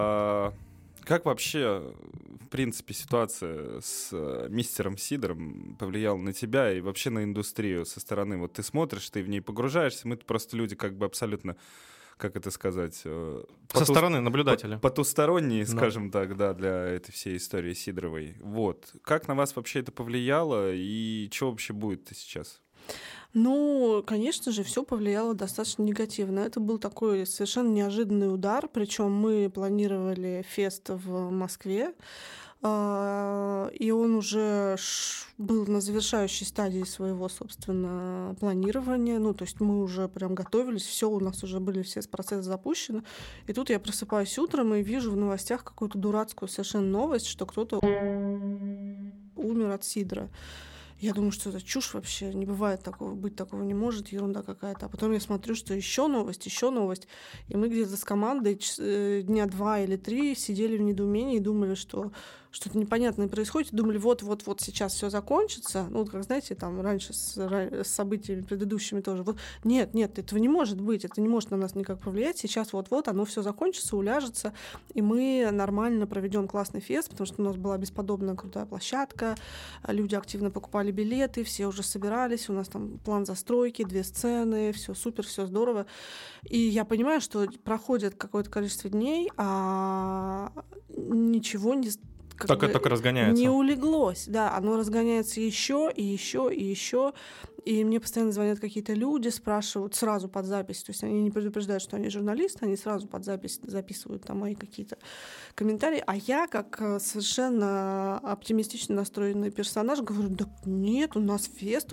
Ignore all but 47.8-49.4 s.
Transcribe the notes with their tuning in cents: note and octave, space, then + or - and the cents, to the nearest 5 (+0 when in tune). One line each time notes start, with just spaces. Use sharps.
G3 +35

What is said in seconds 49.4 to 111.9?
умер от сидра. Я думаю, что это чушь вообще, не бывает такого, быть такого не может, ерунда какая-то. А потом я смотрю, что еще новость, еще новость. И мы где-то с командой э, дня два или три сидели в недоумении и думали, что что-то непонятное происходит. Думали, вот-вот-вот сейчас все закончится. Ну, вот как знаете, там раньше с, с событиями предыдущими тоже. Вот нет, нет, этого не может быть, это не может на нас никак повлиять. Сейчас вот-вот оно все закончится, уляжется, и мы нормально проведем классный фест, потому что у нас была бесподобная крутая площадка, люди активно покупали билеты, все уже собирались, у нас там план застройки, две сцены, все супер, все здорово. И я понимаю, что проходит какое-то количество дней, а ничего не как Только, бы только разгоняется. не улеглось, да, оно разгоняется еще и еще и еще, и мне постоянно звонят какие-то люди, спрашивают сразу под запись, то есть они не предупреждают, что они журналисты, они сразу под запись записывают там мои какие-то комментарии, а я как э, совершенно оптимистично настроенный персонаж говорю, да нет, у нас фест,